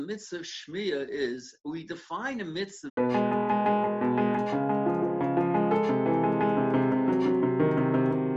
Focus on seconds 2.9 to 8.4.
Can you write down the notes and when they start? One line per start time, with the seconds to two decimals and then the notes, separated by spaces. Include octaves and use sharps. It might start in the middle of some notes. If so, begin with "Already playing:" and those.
2.97 B2 B4
3.14 G#3
3.31 G#3
3.50 G#3
3.66 G#3
3.84 G#3
4.01 B2
4.17 G#3
4.35 G#3
4.52 C#3
4.69 G#3
4.86 F3
5.03 F3
5.20 C#3
5.37 F3
5.54 G#3
5.71 G#3 A4
5.89 C3
6.06 E3
6.23 G#3
6.41 G#3
6.57 C3
6.74 C3
6.92 C3
7.08 F#3
7.26 F#3
7.43 C3
7.59 D#3
7.77 C3
7.94 C3
8.11 C3